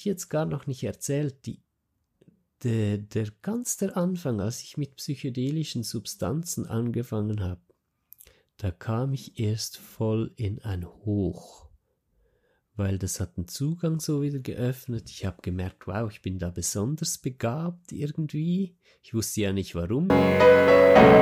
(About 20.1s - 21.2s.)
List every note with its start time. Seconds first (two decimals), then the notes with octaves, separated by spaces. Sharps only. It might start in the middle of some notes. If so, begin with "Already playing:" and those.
Already playing: F#2 C#3 G#3 G#4 B4
20.40 B4 D#5
20.68 C#5 E5
20.95 C#2 B2 F#3 A3 D#5 F#5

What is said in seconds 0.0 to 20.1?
jetzt gar noch nicht erzählt, die, der, der ganz der Anfang, als ich mit psychedelischen Substanzen angefangen habe, da kam ich erst voll in ein Hoch weil das hat einen Zugang so wieder geöffnet. Ich habe gemerkt, wow, ich bin da besonders begabt irgendwie. Ich wusste ja nicht warum.